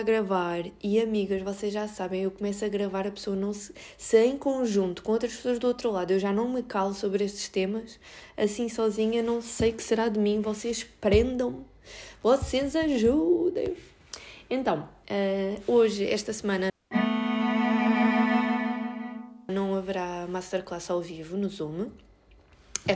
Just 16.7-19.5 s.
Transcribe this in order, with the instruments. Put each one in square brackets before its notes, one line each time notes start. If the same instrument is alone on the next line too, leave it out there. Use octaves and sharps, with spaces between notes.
[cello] A3 B3